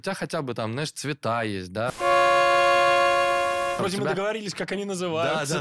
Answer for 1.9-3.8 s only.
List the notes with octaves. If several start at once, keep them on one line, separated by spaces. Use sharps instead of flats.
F4 C#5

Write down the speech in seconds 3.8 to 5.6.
Вроде мы тебя договорились, как они называются.